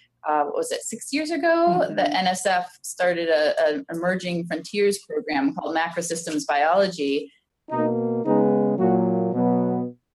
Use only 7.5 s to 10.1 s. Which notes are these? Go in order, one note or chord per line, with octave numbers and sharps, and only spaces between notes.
B2 A#3 D#4
C#3 G#3 B3 D#4
A#2 F#3 A#3 F#4
B2 F#3 B3